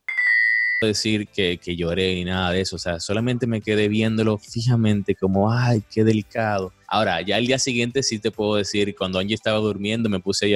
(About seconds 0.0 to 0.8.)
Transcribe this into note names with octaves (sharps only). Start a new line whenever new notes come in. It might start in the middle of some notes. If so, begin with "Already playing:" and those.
C7
B6
A#6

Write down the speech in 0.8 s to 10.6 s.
decir que, que, lloré ni nada de eso, o sea, solamente me quedé viéndolo fijamente como, ay, qué delicado. Ahora, ya el día siguiente sí te puedo decir, cuando Angie estaba durmiendo, me puse